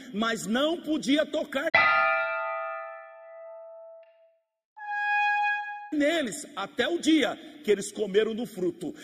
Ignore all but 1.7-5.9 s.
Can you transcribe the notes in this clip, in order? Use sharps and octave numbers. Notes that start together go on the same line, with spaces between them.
E5 G5 A5 D#6 F6
G#5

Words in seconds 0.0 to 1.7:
mas não podia tocar